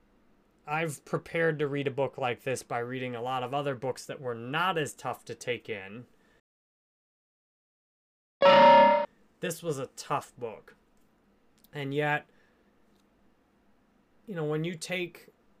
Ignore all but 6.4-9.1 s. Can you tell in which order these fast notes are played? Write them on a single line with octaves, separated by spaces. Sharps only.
C#5 A#5 D5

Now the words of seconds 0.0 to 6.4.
I've prepared to read a book like this by reading a lot of other books that were not as tough to take in.